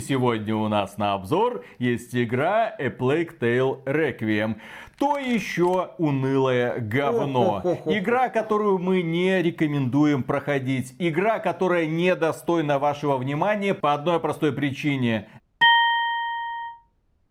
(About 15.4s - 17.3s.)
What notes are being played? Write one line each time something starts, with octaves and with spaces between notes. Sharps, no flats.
A#5 A#6 G7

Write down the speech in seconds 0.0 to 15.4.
сегодня у нас на обзор есть игра A Plague Tale Requiem. То еще унылое говно. Игра, которую мы не рекомендуем проходить. Игра, которая недостойна вашего внимания по одной простой причине.